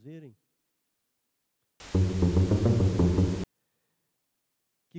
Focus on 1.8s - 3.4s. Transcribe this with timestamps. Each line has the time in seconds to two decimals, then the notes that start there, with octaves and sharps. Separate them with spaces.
1.95 F#2
2.22 F2
2.37 F#2
2.51 G#2
2.65 A#2
2.80 F#2
2.99 F2
3.18 F#2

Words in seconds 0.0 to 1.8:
verem,